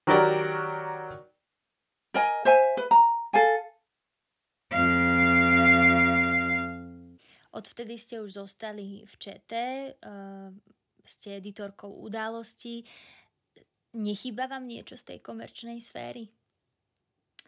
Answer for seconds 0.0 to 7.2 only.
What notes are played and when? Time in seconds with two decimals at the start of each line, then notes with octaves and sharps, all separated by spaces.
0.07 D#3 F#3 F#4 G4 A#4 D5
2.14 A#4 D#5 G#5
2.45 C5 E5 G#5
2.77 B4
2.91 A#5
3.33 A4 F5 G#5
4.72 F2 F5